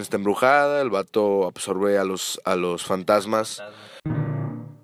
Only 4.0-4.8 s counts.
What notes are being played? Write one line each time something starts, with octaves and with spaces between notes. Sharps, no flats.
A#2 D3 D#3